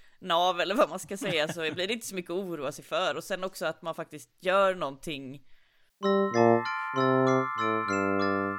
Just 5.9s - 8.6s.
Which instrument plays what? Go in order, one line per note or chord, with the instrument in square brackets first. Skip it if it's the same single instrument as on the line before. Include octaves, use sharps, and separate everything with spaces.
[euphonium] G3 [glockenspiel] C6 E6 A#6
[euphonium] A#2 [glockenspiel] A5 D6 A6 C7
[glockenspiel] C6 F6 A6 D7
[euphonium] C3 [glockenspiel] C6 E6 A6
[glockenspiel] D6 F6 C7
[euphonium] A2 [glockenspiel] C6 E6 A6 D7
[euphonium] G2 [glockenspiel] F6 C7 E7
[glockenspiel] D6 F6 A6